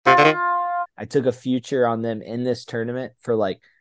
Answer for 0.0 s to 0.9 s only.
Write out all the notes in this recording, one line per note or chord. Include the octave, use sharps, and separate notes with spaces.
C3 F4
D3
D#3